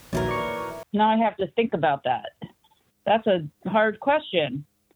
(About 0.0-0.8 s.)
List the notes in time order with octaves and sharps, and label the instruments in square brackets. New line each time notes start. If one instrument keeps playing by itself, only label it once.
[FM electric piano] A#1 D#2 F#3 [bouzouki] A2 E3 A#4
[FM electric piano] D5 C#6